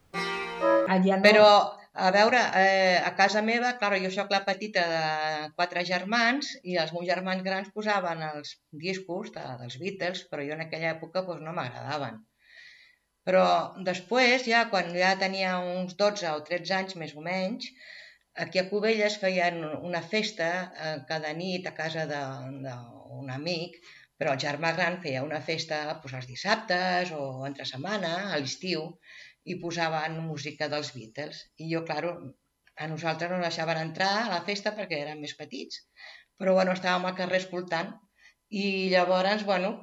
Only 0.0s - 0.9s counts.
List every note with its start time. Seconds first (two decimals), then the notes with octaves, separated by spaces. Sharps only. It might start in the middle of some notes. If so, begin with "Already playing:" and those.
0.14 F3 A#3 G4
0.61 E4 C#5 D#5